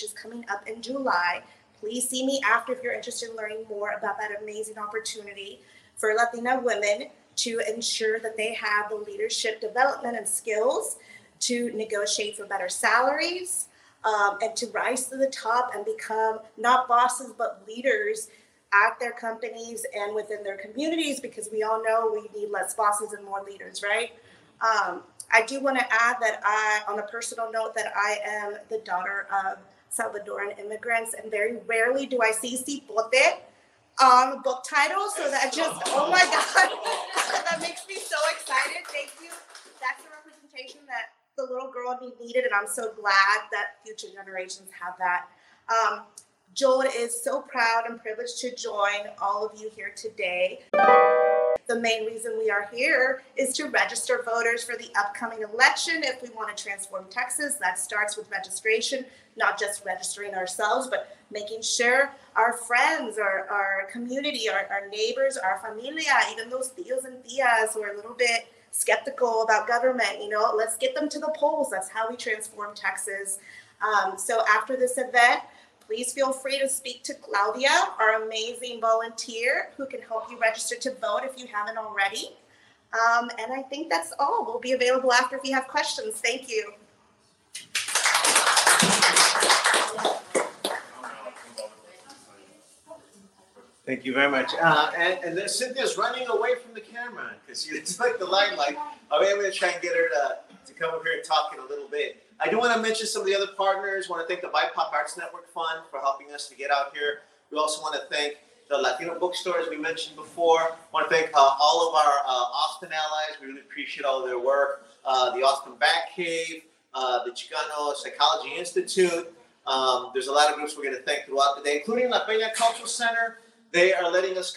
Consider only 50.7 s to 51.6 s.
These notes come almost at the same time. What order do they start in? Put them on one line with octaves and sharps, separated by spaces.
D5 G5 D#5 B4 C#6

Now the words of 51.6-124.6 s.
The main reason we are here is to register voters for the upcoming election. If we want to transform Texas, that starts with registration, not just registering ourselves, but making sure our friends, our, our community, our, our neighbors, our familia, even those tios and tias who are a little bit skeptical about government, you know, let's get them to the polls. That's how we transform Texas. Um, so after this event, please feel free to speak to Claudia, our amazing volunteer who can help you register to vote if you haven't already. Um, and I think that's all. We'll be available after if you have questions. Thank you. Thank you very much. Uh, and, and then Cynthia's running away from the camera because she's like the limelight. I'm going to try and get her to, to come up here and talk in a little bit. I do want to mention some of the other partners. I want to thank the BIPOC Arts Network Fund for helping us to get out here. We also want to thank the Latino bookstores we mentioned before. I want to thank uh, all of our uh, Austin allies. We really appreciate all of their work. Uh, the Austin Bat Cave, uh, the Chicano Psychology Institute. Um, there's a lot of groups we're going to thank throughout the day, including La Peña Cultural Center. They are letting us